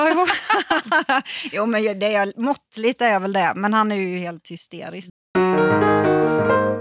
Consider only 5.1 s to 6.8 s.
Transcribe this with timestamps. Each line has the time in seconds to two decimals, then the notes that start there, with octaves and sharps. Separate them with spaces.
5.35 F#3 F#4
5.53 D#3
5.58 A#4
5.70 G#2
5.81 G#4
5.86 D#3
6.04 D#3 F#4
6.22 A#3
6.27 A#4
6.38 G#2
6.45 A#4
6.49 C5
6.55 A#3